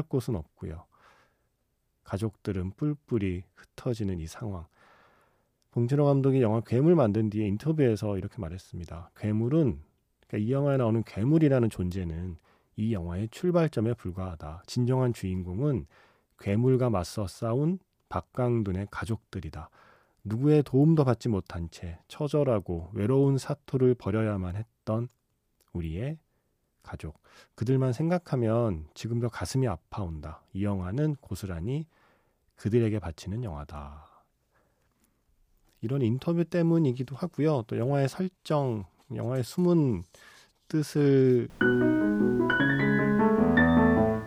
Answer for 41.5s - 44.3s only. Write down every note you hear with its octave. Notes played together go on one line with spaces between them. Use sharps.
B2 F#6
D#4
G#3
B2
E4
F#6
C#3 G#6
A6
G#3 B6
G#3
A3
E2
E2 A6
A3
A2